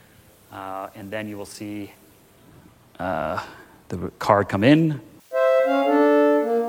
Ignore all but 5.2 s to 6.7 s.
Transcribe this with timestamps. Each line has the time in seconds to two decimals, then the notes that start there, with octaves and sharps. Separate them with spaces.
5.33 C5 E5
5.65 C#4 F5
5.85 D4 A4
6.42 A#3